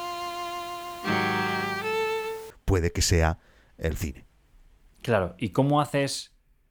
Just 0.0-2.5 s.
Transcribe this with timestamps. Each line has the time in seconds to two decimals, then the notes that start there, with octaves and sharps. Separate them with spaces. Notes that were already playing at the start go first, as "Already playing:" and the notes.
Already playing: F4
1.03 G#2 D#3 F#3 G4
1.82 A4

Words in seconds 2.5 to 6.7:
puede que sea el cine. Claro, ¿y cómo haces